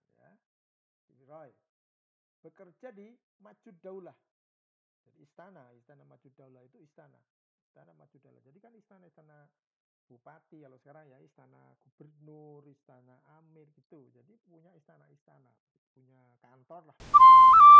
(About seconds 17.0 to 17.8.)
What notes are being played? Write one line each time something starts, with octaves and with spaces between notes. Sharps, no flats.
D6
C6
E6
D6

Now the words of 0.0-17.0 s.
ya. Di Rai. Bekerja di Majud Daulah. Jadi istana, istana Majud Daulah itu istana. Istana Majud Daulah. Jadi kan istana-istana bupati kalau sekarang ya istana gubernur, istana amir gitu. Jadi punya istana-istana, punya kantor lah